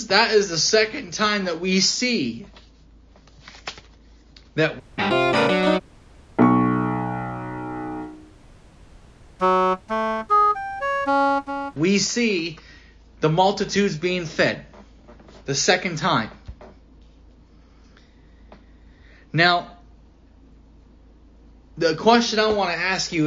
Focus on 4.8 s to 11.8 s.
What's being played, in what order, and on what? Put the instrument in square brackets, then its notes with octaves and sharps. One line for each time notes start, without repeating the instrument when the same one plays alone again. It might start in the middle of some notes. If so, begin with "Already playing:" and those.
[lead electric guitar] G#2 G3
[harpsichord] C3 [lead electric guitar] F4
[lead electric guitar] A2 C#3 [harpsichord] A#4 B4 D5
[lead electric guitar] F#3 [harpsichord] D4
[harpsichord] D4 D#4
[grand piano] B1 C#6
[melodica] F#3
A3
G#4
G5
C#5
C#4
C#4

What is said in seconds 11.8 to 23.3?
we see the multitudes being fed. The second time. Now, the question I want to ask you